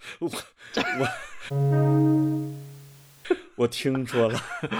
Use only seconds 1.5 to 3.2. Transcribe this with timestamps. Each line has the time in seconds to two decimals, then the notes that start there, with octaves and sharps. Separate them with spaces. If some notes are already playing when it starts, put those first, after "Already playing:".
Already playing: C#3
1.70 D#4